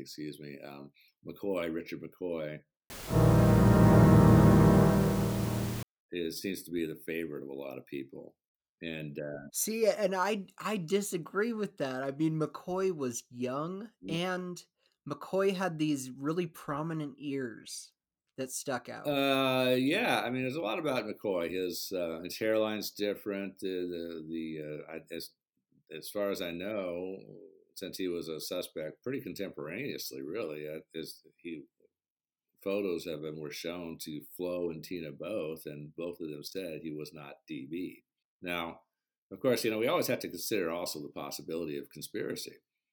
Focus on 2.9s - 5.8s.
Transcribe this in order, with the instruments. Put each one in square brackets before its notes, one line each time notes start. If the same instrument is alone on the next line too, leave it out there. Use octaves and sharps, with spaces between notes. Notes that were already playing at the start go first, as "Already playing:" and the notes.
[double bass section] A#1 F2 A2 D#3 E3 G3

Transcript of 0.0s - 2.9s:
Excuse me. Um, McCoy, Richard McCoy,